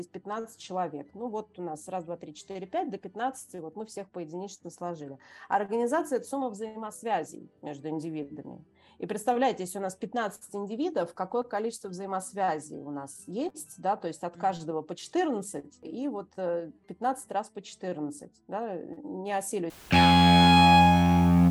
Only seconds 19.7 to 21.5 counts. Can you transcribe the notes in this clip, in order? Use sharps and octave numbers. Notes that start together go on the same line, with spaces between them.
F2 G#5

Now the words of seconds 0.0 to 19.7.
есть 15 человек, ну вот у нас раз, два, три, четыре, пять, до 15, вот мы всех поединично сложили. Организация– это сумма взаимосвязей между индивидами. И представляете, если у нас 15 индивидов, какое количество взаимосвязей у нас есть, да, то есть от каждого по 14, и вот 15 э, раз по 14, да, не осилю